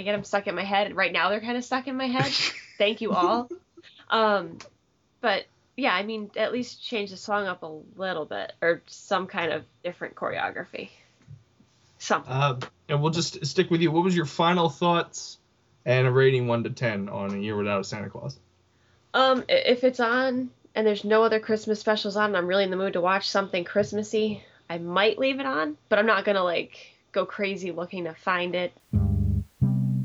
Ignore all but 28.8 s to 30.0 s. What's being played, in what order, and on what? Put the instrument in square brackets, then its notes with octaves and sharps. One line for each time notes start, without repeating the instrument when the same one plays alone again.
[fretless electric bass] D2 G2 G3 G#3
C3 G3 B3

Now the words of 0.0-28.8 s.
get them stuck in my head. Right now, they're kind of stuck in my head. Thank you all. Um, but yeah, I mean, at least change the song up a little bit, or some kind of different choreography. Something. Uh, and we'll just stick with you. What was your final thoughts and a rating one to ten on A Year Without a Santa Claus? Um, if it's on and there's no other Christmas specials on, and I'm really in the mood to watch something Christmassy, I might leave it on, but I'm not gonna like go crazy looking to find it,